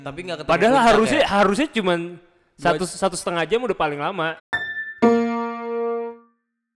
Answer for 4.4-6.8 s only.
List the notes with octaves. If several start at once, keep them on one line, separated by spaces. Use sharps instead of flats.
A6
A#3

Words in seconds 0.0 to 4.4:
Tapi nggak ketemu Padahal harusnya ya? harusnya cuman satu satu setengah jam udah paling lama.